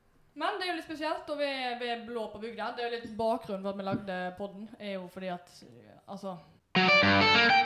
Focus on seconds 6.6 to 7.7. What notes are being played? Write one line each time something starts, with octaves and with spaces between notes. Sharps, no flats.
F#3
D5
G2
A4
A#3
G5